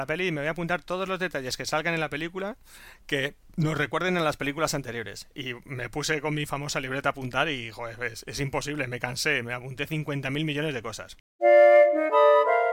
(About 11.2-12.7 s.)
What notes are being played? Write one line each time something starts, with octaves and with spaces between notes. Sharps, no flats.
F4 D5 F5
D#4
A4 D5 B5 D#6
A#4 C5 E5 F5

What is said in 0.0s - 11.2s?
la peli y me voy a apuntar todos los detalles que salgan en la película que nos recuerden en las películas anteriores. Y me puse con mi famosa libreta a apuntar y, joder, es, es imposible, me cansé, me apunté 50.000 millones de cosas.